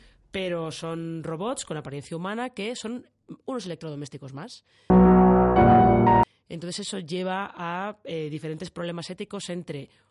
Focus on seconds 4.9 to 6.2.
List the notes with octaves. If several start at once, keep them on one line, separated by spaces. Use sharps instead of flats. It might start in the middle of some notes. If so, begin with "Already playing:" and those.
Already playing: B1 B2 F#3
A#1 A#2 G3 F#5
A#5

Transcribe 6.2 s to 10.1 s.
Entonces eso lleva a eh, diferentes problemas éticos entre